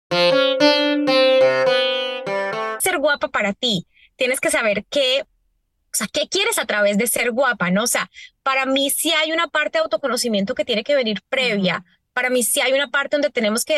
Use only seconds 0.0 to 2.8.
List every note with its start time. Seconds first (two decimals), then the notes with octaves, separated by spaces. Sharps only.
0.11 F3
0.32 C#4
0.60 D4
1.07 C4
1.41 C3
1.66 B3
2.26 G3
2.53 A3